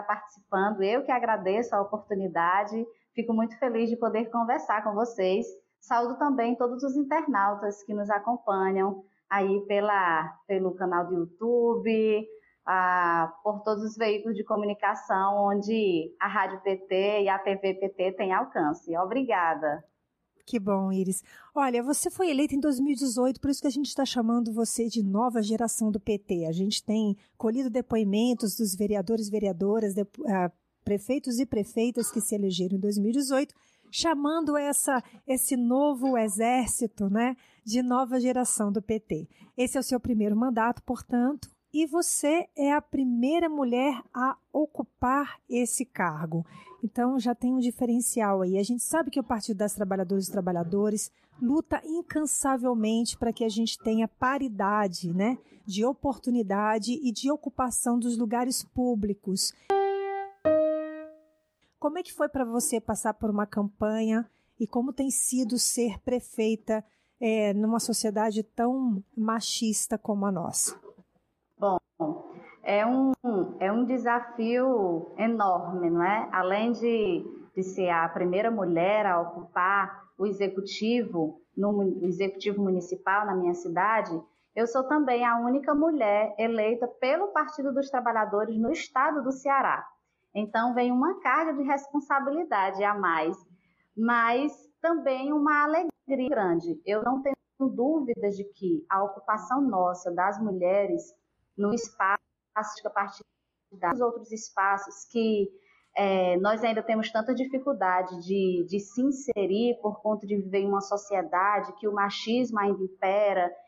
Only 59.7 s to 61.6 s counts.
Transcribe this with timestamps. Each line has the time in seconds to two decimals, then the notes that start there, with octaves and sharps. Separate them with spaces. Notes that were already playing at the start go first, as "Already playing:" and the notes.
Already playing: G4 G5
60.45 D#4 D#5